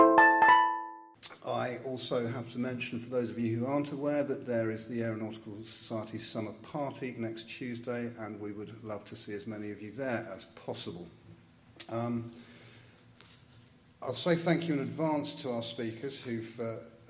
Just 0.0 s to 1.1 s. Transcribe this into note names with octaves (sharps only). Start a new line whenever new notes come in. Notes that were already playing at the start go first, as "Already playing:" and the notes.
Already playing: E4 A4 C5
A5
A5
B5